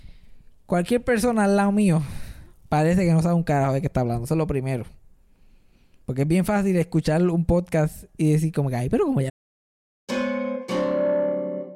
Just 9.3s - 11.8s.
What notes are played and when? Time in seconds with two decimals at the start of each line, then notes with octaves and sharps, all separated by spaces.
10.09 G#3 B3 C5 C#5
10.68 D3 F#3 G3 A3 C4 D4